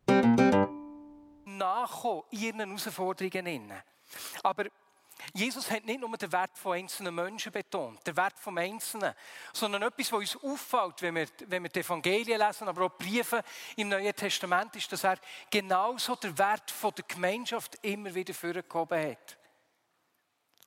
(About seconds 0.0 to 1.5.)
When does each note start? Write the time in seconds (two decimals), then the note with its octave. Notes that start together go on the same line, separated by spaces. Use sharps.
0.08 G3 C4
0.23 A#2
0.38 G3 C4
0.52 G2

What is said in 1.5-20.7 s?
nachgekommen, in ihren Herausforderungen. Aber Jesus hat nicht nur den Wert von einzelnen Menschen betont, den Wert vom Einzelnen, sondern etwas, was uns auffällt, wenn wir, wenn wir die Evangelien lesen, aber auch Briefe im Neuen Testament, ist, dass er genauso den Wert von der Gemeinschaft immer wieder vorgehoben hat.